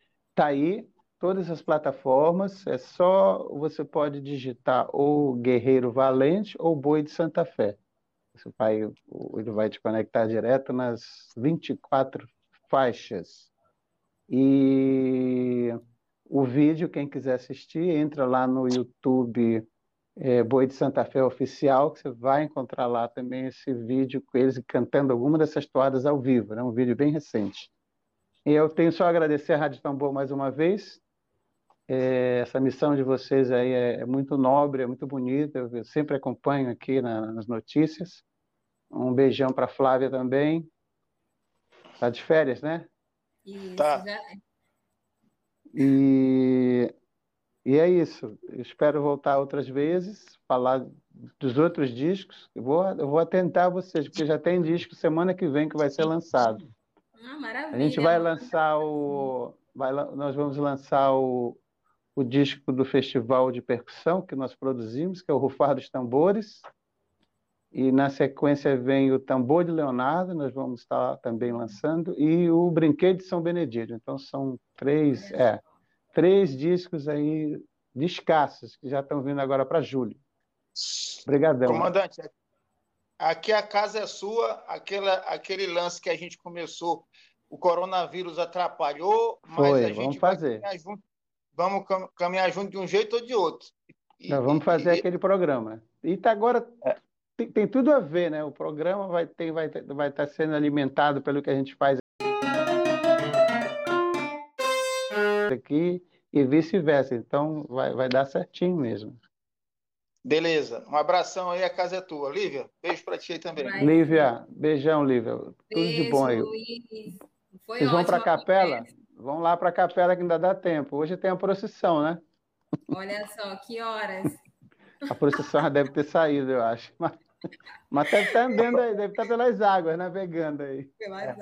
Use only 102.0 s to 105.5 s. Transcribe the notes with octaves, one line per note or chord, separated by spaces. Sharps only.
G#4
C#4
D#4
F4
D#4
E4
D3
E5
A#3
D5
F4
D4
C5
G#3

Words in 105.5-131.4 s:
aqui e vice-versa. Então vai, vai dar certinho mesmo. Beleza. Um abração aí, a casa é tua. Lívia, beijo para ti aí também. Vai. Lívia, beijão, Lívia. Tudo beijo, de bom aí. Luiz. Foi Vocês vão para a capela? Vão lá para a capela que ainda dá tempo. Hoje tem a procissão, né? Olha só, que horas? A procissão já deve ter saído, eu acho. Mas... Mas deve estar andando aí, deve estar pelas águas, navegando aí. Pelas é.